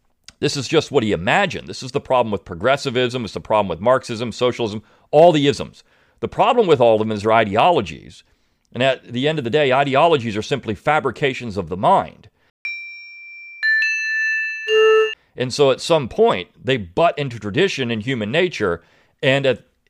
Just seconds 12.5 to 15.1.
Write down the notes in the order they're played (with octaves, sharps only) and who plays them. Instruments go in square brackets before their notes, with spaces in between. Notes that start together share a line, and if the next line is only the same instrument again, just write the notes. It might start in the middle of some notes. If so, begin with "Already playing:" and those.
[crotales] D7
A6
E7
[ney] A4 [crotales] F7